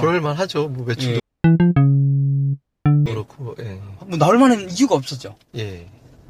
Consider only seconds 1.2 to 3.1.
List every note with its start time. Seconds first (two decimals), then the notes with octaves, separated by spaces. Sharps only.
1.44 E3
1.60 F3
1.76 C#3
2.86 D3